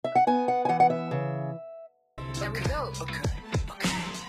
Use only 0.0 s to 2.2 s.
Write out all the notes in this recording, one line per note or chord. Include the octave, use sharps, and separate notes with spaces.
E5
F#5
B3 G#5
F#5
G#5
E3 F#5
F#5
E5
C#3